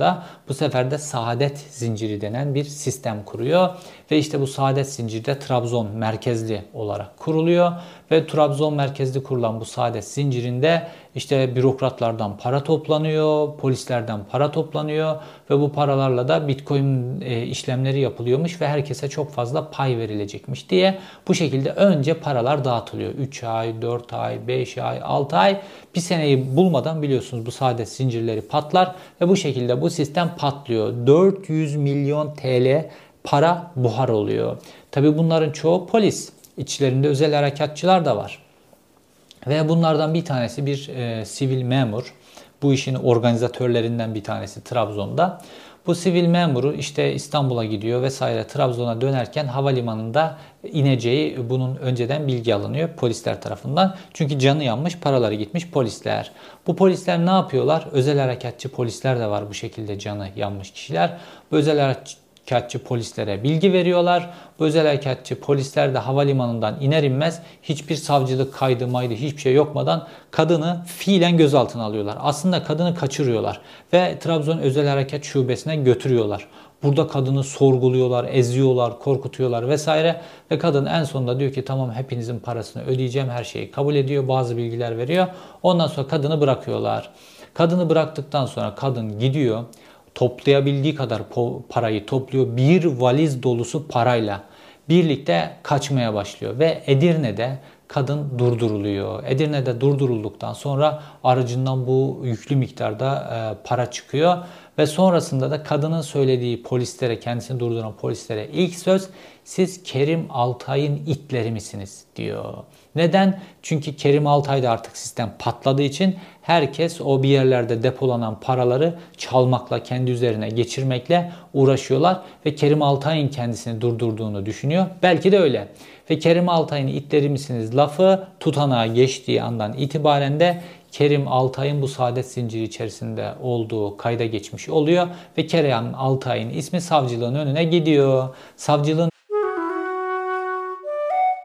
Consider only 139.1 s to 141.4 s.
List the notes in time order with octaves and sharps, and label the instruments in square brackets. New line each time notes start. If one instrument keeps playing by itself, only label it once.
[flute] G#4
F#4
E4
F#4
D5
F#5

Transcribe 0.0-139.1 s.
da bu sefer de saadet zinciri denen bir sistem kuruyor. Ve işte bu saadet zinciri de Trabzon merkezli olarak kuruluyor. Ve Trabzon merkezli kurulan bu saadet zincirinde işte bürokratlardan para toplanıyor, polislerden para toplanıyor ve bu paralarla da Bitcoin e, işlemleri yapılıyormuş ve herkese çok fazla pay verilecekmiş diye bu şekilde önce paralar dağıtılıyor. 3 ay, 4 ay, 5 ay, 6 ay bir seneyi bulmadan biliyorsunuz bu saadet zincirleri patlar ve bu şekilde bu sistem patlıyor. 400 milyon TL para buhar oluyor. Tabi bunların çoğu polis. İçlerinde özel harekatçılar da var. Ve bunlardan bir tanesi bir e, sivil memur. Bu işin organizatörlerinden bir tanesi Trabzon'da. Bu sivil memuru işte İstanbul'a gidiyor vesaire Trabzon'a dönerken havalimanında ineceği bunun önceden bilgi alınıyor polisler tarafından. Çünkü canı yanmış, paraları gitmiş polisler. Bu polisler ne yapıyorlar? Özel harekatçı polisler de var bu şekilde canı yanmış kişiler. Bu özel harekatçı harekatçı polislere bilgi veriyorlar. Bu özel harekatçı polisler de havalimanından iner inmez hiçbir savcılık kaydı maydı hiçbir şey yokmadan kadını fiilen gözaltına alıyorlar. Aslında kadını kaçırıyorlar ve Trabzon Özel Harekat Şubesi'ne götürüyorlar. Burada kadını sorguluyorlar, eziyorlar, korkutuyorlar vesaire. Ve kadın en sonunda diyor ki tamam hepinizin parasını ödeyeceğim her şeyi kabul ediyor. Bazı bilgiler veriyor. Ondan sonra kadını bırakıyorlar. Kadını bıraktıktan sonra kadın gidiyor toplayabildiği kadar parayı topluyor. Bir valiz dolusu parayla birlikte kaçmaya başlıyor ve Edirne'de kadın durduruluyor. Edirne'de durdurulduktan sonra aracından bu yüklü miktarda e, para çıkıyor ve sonrasında da kadının söylediği polislere, kendisini durduran polislere ilk söz siz Kerim Altay'ın itleri misiniz diyor. Neden? Çünkü Kerim Altay'da artık sistem patladığı için herkes o bir yerlerde depolanan paraları çalmakla, kendi üzerine geçirmekle uğraşıyorlar ve Kerim Altay'ın kendisini durdurduğunu düşünüyor. Belki de öyle. Ve Kerim Altay'ın itleri misiniz lafı tutanağa geçtiği andan itibaren de Kerim Altay'ın bu saadet zinciri içerisinde olduğu kayda geçmiş oluyor ve Kerim Altay'ın ismi savcılığın önüne gidiyor. Savcılığın